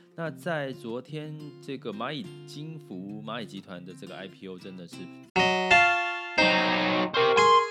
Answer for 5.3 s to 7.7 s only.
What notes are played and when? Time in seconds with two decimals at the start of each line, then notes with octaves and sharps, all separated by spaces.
5.36 F#3 D#5
5.71 F4 F5 A5 C#6 F6
6.38 F#3 D#4 C5 D#5 G5
7.14 G4 A#4 C5 C#6 F6
7.37 G#4 G#5 C6